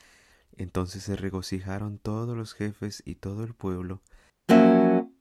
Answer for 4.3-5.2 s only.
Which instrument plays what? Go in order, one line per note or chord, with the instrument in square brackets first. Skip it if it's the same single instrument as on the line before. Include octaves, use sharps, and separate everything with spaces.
[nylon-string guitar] F3 F#3 A#3 C#4 E5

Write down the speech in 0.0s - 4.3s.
Entonces se regocijaron todos los jefes y todo el pueblo,